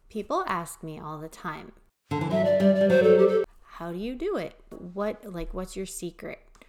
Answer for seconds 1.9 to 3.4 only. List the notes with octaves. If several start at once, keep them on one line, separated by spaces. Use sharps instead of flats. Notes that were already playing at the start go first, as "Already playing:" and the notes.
D3
E3
F#3 E5
D5
G3 D5
D5
G3
F#3 C5
A4
G4
A4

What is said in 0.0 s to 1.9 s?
People ask me all the time,